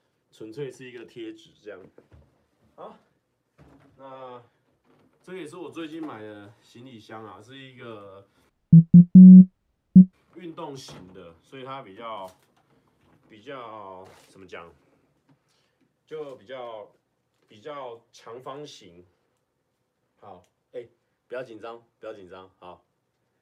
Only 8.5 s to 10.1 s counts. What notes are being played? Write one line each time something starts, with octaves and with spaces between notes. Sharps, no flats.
E3
F3
F#3
F#3